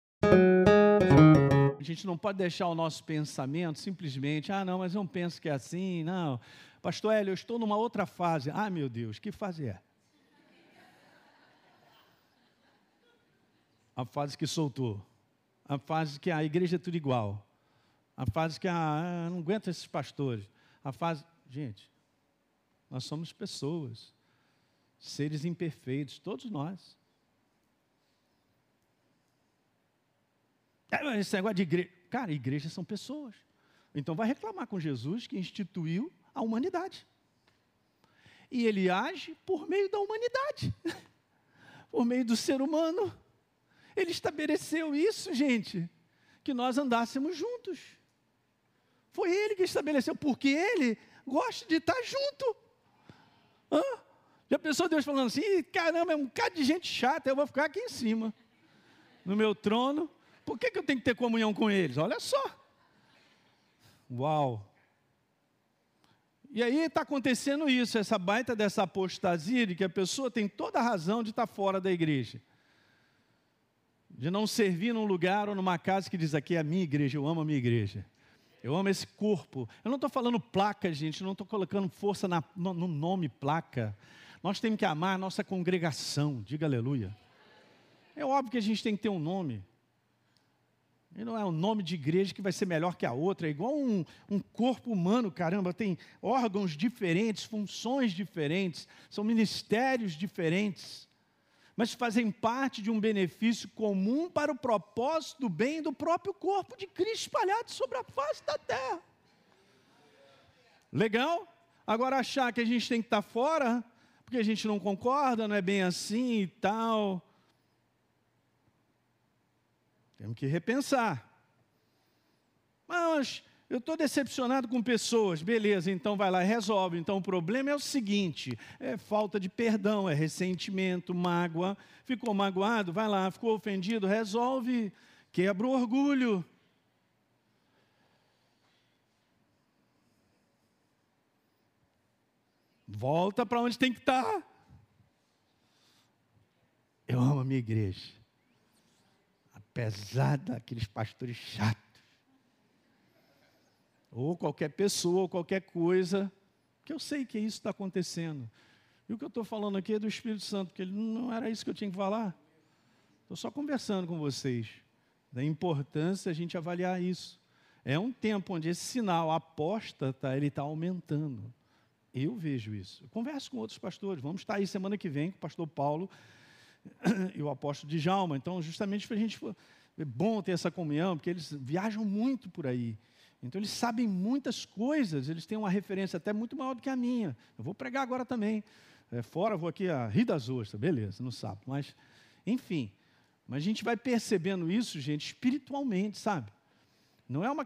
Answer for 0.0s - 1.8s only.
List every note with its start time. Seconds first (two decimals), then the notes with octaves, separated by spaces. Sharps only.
0.23 G#3
0.32 F#3
0.67 G#3
1.01 F#3
1.10 C#3
1.17 D#3
1.35 C#3
1.51 C#3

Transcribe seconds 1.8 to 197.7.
a gente não pode deixar o nosso pensamento simplesmente, ah, não, mas eu não penso que é assim, não. Pastor Hélio, eu estou numa outra fase. Ah, meu Deus, que fase é? a fase que soltou, a fase que a igreja é tudo igual, a fase que ah, não aguenta esses pastores, a fase. Gente, nós somos pessoas, seres imperfeitos, todos nós. Esse negócio de igreja. Cara, igrejas são pessoas. Então vai reclamar com Jesus que instituiu a humanidade. E ele age por meio da humanidade, por meio do ser humano. Ele estabeleceu isso, gente, que nós andássemos juntos. Foi ele que estabeleceu, porque ele gosta de estar junto. Hã? Já pensou Deus falando assim: caramba, é um bocado de gente chata, eu vou ficar aqui em cima, no meu trono. Por que, que eu tenho que ter comunhão com eles? Olha só. Uau. E aí está acontecendo isso, essa baita dessa apostasia de que a pessoa tem toda a razão de estar fora da igreja de não servir num lugar ou numa casa que diz aqui é a minha igreja, eu amo a minha igreja. Eu amo esse corpo. Eu não estou falando placa, gente, não estou colocando força na, no, no nome placa. Nós temos que amar a nossa congregação, diga aleluia. É óbvio que a gente tem que ter um nome. E não é um nome de igreja que vai ser melhor que a outra, é igual um, um, corpo humano, caramba, tem órgãos diferentes, funções diferentes, são ministérios diferentes mas fazem parte de um benefício comum para o propósito do bem do próprio corpo de Cristo espalhado sobre a face da terra. Legal? Agora achar que a gente tem que estar fora, porque a gente não concorda, não é bem assim e tal. Temos que repensar. Mas eu estou decepcionado com pessoas, beleza, então vai lá e resolve. Então o problema é o seguinte: é falta de perdão, é ressentimento, mágoa. Ficou magoado, vai lá, ficou ofendido, resolve, quebra o orgulho. Volta para onde tem que estar. Tá. Eu amo a minha igreja. Pesada, aqueles pastores chatos. Ou qualquer pessoa, ou qualquer coisa, que eu sei que isso está acontecendo. E o que eu estou falando aqui é do Espírito Santo, porque não era isso que eu tinha que falar. Estou só conversando com vocês da importância a gente avaliar isso. É um tempo onde esse sinal apóstata ele está aumentando. Eu vejo isso. Eu converso com outros pastores. Vamos estar aí semana que vem com o pastor Paulo e o apóstolo Djalma. Então, justamente para a gente. É bom ter essa comunhão, porque eles viajam muito por aí. Então, eles sabem muitas coisas, eles têm uma referência até muito maior do que a minha. Eu vou pregar agora também. É, fora, vou aqui a Rio das Ostras, beleza, no sábado. Mas, enfim. Mas a gente vai percebendo isso, gente, espiritualmente, sabe? Não é uma